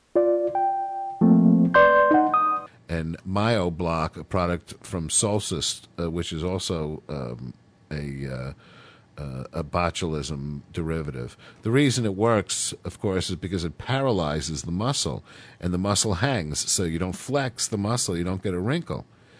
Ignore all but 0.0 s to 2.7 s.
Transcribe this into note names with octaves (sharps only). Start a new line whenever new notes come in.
F4 D5
G5
F3 A3 A#3 C4
B4 D5 C6 G6
D#4 F#5
D#6